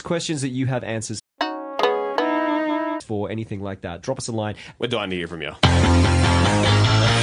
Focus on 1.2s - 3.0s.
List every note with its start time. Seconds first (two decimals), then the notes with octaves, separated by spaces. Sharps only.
1.41 C#4 D#4 F#4
1.79 G#3 B3 G#4
2.18 B3 D#4 E4
2.69 E4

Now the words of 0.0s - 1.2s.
questions that you have answers